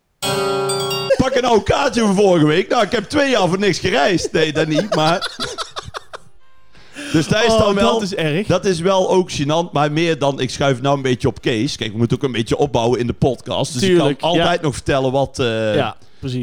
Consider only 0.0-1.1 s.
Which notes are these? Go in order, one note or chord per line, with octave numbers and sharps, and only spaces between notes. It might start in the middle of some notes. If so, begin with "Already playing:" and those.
C#3 G3 C#4 C#6
D6
C#6
A#5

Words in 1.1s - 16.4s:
Pak een oude kaartje van vorige week. Nou, ik heb twee jaar voor niks gereisd. Nee, dat niet. Maar. Dus daar is Oh, dan wel. dat is erg. Dat is wel ook gênant, maar meer dan ik schuif nou een beetje op Kees. Kijk, we moeten ook een beetje opbouwen in de podcast. Dus Tuurlijk, ik kan altijd nog vertellen wat, eh, ja, precies.